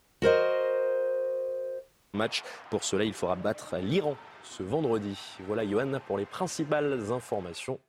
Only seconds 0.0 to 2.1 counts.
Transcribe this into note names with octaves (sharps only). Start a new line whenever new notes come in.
F#4 A#4 C5 D#5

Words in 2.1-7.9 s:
match. Pour cela, il faudra battre l'Iran ce vendredi. Voilà, Johan, pour les principales informations.